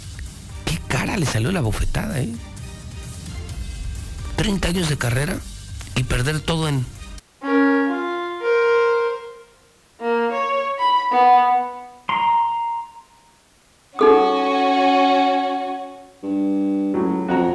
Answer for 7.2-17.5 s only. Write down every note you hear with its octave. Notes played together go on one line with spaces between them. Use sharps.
C#4 A#4
F4
A#4 C5
A#3
C#5
B5
B3
A#5 C6
C#4 D#4 F#4 A4 D#6
G2
C#2 A2 F#3
F2 F#4 A#5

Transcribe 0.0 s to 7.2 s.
qué cara le salió la bofetada, ¿eh? 30 años de carrera y perder todo en